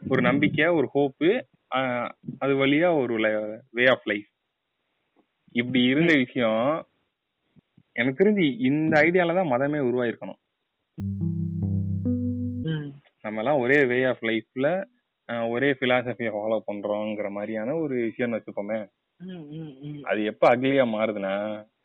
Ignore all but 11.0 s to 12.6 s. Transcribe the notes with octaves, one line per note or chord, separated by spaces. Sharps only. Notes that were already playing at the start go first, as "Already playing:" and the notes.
Already playing: G2 G3
E3
G2
B3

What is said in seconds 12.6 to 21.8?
நம்ம எல்லாம் ஒரே வே ஆஃப் லைஃப்ல ஒரே பிலாசபியை ஃபாலோ பண்றோங்கிற மாதிரியான ஒரு விஷயம்னு வச்சுப்போமே அது எப்ப அக்லியா மாறுதுன்னா